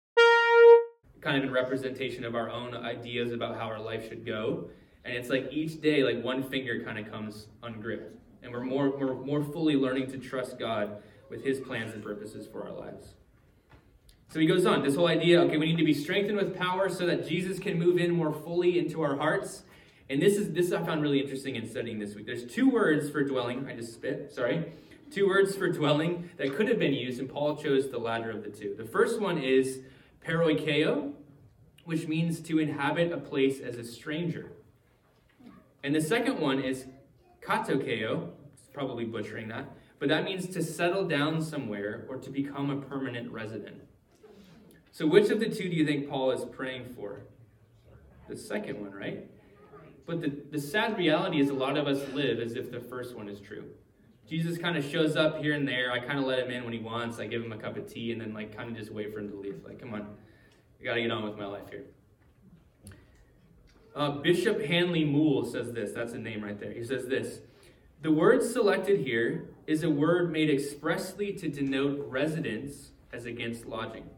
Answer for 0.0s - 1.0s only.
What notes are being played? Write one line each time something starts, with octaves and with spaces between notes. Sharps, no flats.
A#4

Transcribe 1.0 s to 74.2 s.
kind of in representation of our own ideas about how our life should go. And it's like each day, like one finger kind of comes ungripped. And we're more, we're more fully learning to trust God with his plans and purposes for our lives. So he goes on, this whole idea, okay, we need to be strengthened with power so that Jesus can move in more fully into our hearts. And this is this I found really interesting in studying this week. There's two words for dwelling. I just spit, sorry. Two words for dwelling that could have been used, and Paul chose the latter of the two. The first one is paroikeo, which means to inhabit a place as a stranger. And the second one is katokeo, probably butchering that, but that means to settle down somewhere or to become a permanent resident. So, which of the two do you think Paul is praying for? The second one, right? But the, the sad reality is a lot of us live as if the first one is true. Jesus kind of shows up here and there. I kind of let him in when he wants. I give him a cup of tea and then like kind of just wait for him to leave. Like, come on, I got to get on with my life here. Uh, Bishop Handley Moule says this. That's a name right there. He says this The word selected here is a word made expressly to denote residence as against lodging.